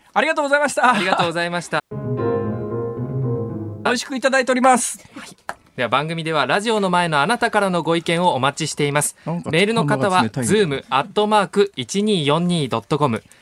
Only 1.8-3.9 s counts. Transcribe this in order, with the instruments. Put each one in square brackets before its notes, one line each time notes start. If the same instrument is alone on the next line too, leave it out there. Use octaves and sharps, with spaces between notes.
[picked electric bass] C#3 [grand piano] G#3
[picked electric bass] B2
[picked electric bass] A2 [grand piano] C4 F4 A#4
[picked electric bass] G#2
[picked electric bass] A2 [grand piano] G#3
[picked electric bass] A#2
A2
[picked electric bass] A#2 [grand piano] C4 F4 A#4
[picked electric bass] B2 [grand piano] G#3
[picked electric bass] C#3
C3
[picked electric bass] B2 [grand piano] C4 F4 A#4
[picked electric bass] A2
[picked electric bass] G#2 [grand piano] E3